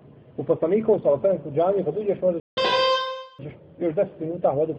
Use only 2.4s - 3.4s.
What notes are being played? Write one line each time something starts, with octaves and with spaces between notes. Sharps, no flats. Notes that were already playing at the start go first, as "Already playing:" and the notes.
C5
B4
C5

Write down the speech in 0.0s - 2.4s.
U poslanikovom sa osanem u džamiju, kad uđeš, možda